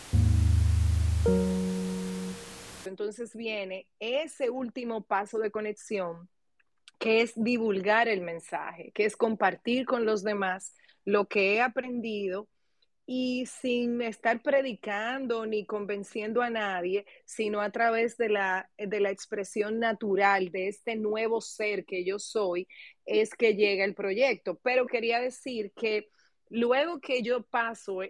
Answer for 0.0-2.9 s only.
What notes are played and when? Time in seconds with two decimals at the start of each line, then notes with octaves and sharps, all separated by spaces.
0.13 D#2 G#2
1.26 F#3 A#4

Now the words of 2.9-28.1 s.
entonces viene ese último paso de conexión, que es divulgar el mensaje, que es compartir con los demás lo que he aprendido y sin estar predicando ni convenciendo a nadie, sino a través de la, de la expresión natural de este nuevo ser que yo soy, es que llega el proyecto. Pero quería decir que luego que yo paso